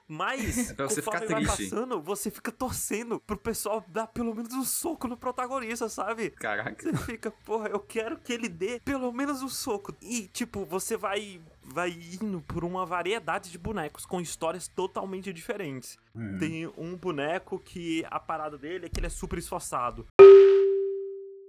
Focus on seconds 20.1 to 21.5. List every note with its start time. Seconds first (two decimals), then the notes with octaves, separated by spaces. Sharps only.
20.19 G4